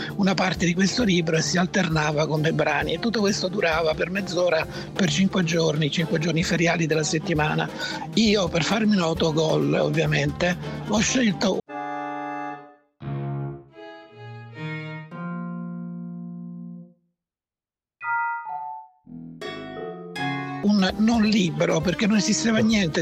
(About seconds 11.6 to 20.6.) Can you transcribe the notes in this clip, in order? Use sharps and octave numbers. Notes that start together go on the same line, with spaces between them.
D3 D4 G#4 A5
C#2
E4 G#4
A#2 G#4
D#3 D#4 A#4
F3 A#3
A#5 D#6 F6 B6 D#7
F#5 A5
E1
G#1 E4 F#4 G#4 E5
F3 A4
C#3 F#4 G#5 C6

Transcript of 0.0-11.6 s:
una parte di questo libro e si alternava con dei brani e tutto questo durava per mezz'ora, per cinque giorni, cinque giorni feriali della settimana. Io per farmi un autogol ovviamente ho scelto